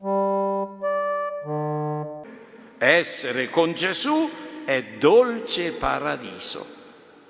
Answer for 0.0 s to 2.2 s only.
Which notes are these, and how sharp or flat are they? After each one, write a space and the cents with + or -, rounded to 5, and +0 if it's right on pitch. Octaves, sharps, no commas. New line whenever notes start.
G3 +5
D5 -15
D3 +45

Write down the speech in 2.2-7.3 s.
Essere con Gesù è dolce paradiso.